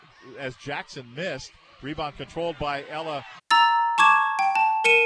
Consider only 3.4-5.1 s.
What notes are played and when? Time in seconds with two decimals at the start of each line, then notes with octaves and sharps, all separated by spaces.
3.51 A#5 E6 A6
3.98 A5 C#6 D6 G#6 E7
4.39 G5
4.56 A5
4.84 A#4 C#7 D#7 E7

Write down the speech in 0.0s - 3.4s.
as Jackson missed. Rebound controlled by Ella